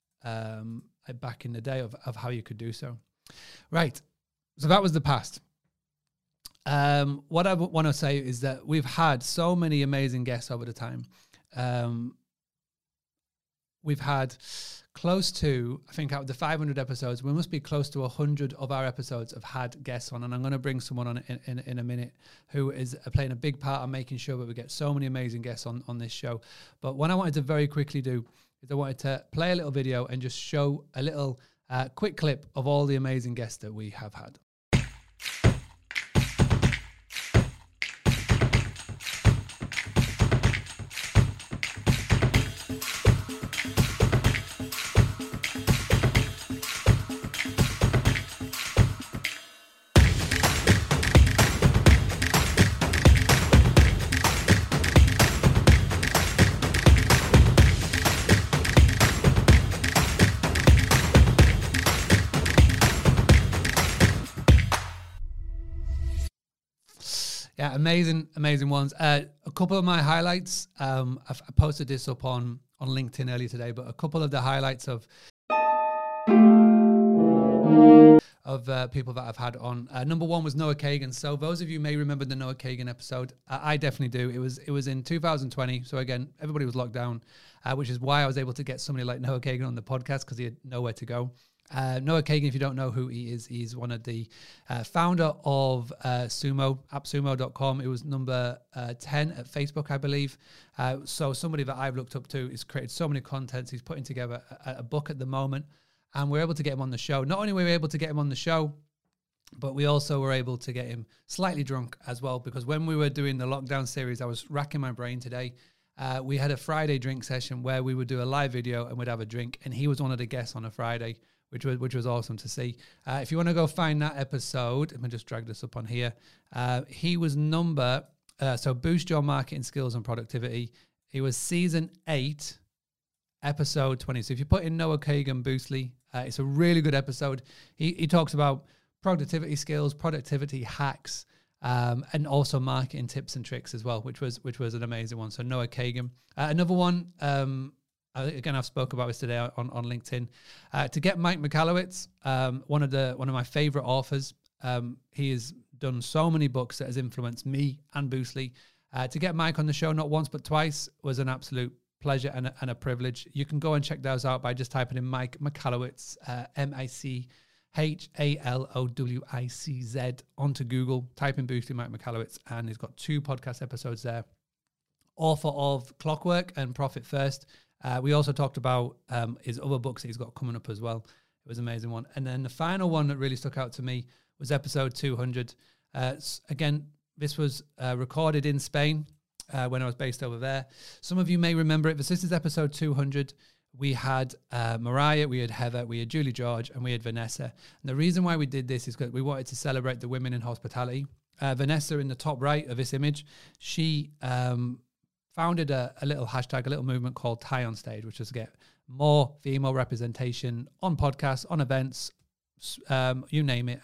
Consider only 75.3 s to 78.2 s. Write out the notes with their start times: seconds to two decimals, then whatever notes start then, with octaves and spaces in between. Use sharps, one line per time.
75.50 D#5 A5
76.27 A3 F4 G4
77.14 F#1 E3
77.63 D#3 A#3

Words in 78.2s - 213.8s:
of uh, people that I've had on. Uh, number one was Noah Kagan. So those of you may remember the Noah Kagan episode. I, I definitely do. It was it was in 2020. So again, everybody was locked down, uh, which is why I was able to get somebody like Noah Kagan on the podcast because he had nowhere to go. Uh, Noah Kagan, if you don't know who he is, he's one of the uh, founder of uh, Sumo, appsumo.com. It was number uh, 10 at Facebook, I believe. Uh, so somebody that I've looked up to. He's created so many contents. He's putting together a, a book at the moment. And we're able to get him on the show. Not only were we able to get him on the show, but we also were able to get him slightly drunk as well because when we were doing the lockdown series, I was racking my brain today. Uh, we had a Friday drink session where we would do a live video and we'd have a drink, and he was one of the guests on a Friday, which was which was awesome to see. Uh, if you want to go find that episode, let me just drag this up on here. Uh, he was number uh, so boost your marketing skills and productivity. He was season eight, episode 20. So if you put in Noah Kagan Boostly, uh, it's a really good episode. He, he talks about productivity skills, productivity hacks, um, and also marketing tips and tricks as well, which was which was an amazing one. So Noah Kagan. Uh, another one, um, again, I've spoke about this today on on LinkedIn. Uh, to get Mike Michalowicz, um, one of the one of my favorite authors. Um, he has done so many books that has influenced me and Boostly. Uh, to get Mike on the show not once but twice was an absolute pleasure and a, and a privilege. You can go and check those out by just typing in Mike Michalowicz, uh, M I C H A L O W I C Z onto Google. Type in Boostly Mike Michalowicz, and he's got two podcast episodes there. Author of Clockwork and Profit First. Uh, we also talked about um, his other books that he's got coming up as well. It was an amazing one. And then the final one that really stuck out to me was episode 200. Uh, again, this was uh, recorded in Spain uh, when I was based over there. Some of you may remember it, but this is episode 200. We had uh, Mariah, we had Heather, we had Julie George, and we had Vanessa. And the reason why we did this is because we wanted to celebrate the women in hospitality. Uh, Vanessa, in the top right of this image, she um, founded a, a, little hashtag, a little movement called Tie on Stage, which is to get more female representation on podcasts, on events, um, you name it.